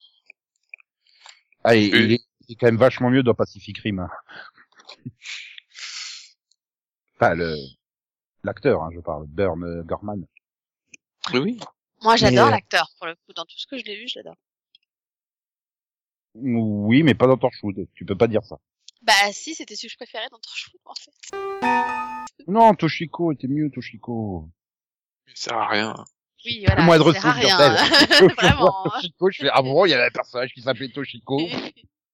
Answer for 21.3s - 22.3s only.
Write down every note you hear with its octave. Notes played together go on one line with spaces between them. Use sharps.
G4
B3 A5 A#5 A6 D#7
A5 D#6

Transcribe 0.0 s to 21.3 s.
Ah il, il est, il est quand même vachement mieux dans Pacific Rim. hein. Enfin le... L'acteur, hein, je parle, Burn euh, Gorman. Oui, oui. Moi j'adore euh, l'acteur pour le coup, dans tout ce que je l'ai vu, je l'adore. Oui, mais pas dans Torchwood. Tu peux pas dire ça. Bah si, c'était celui que je préférais dans Torchwood en fait.